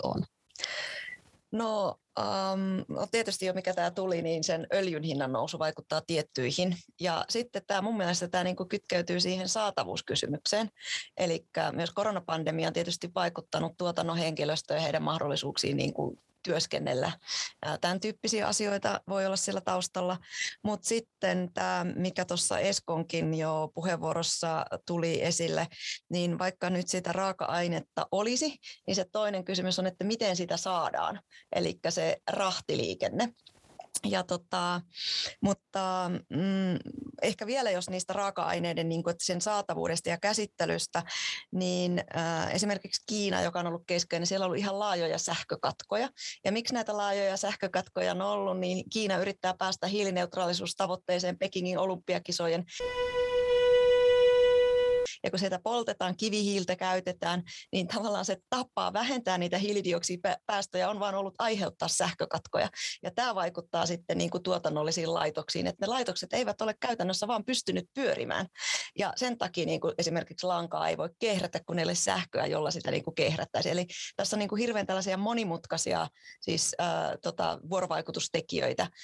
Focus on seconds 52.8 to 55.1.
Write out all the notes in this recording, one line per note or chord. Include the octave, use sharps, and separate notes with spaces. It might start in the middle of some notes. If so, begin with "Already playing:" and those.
Already playing: B4
B4